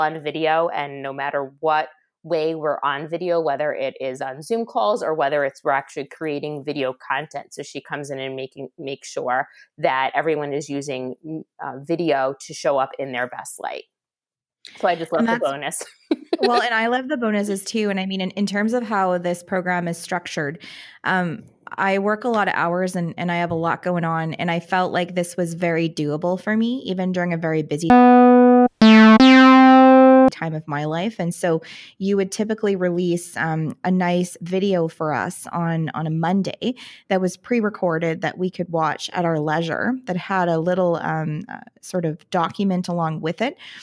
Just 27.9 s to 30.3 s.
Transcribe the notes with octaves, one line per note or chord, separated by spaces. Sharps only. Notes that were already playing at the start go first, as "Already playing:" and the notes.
Already playing: B3
A3
C4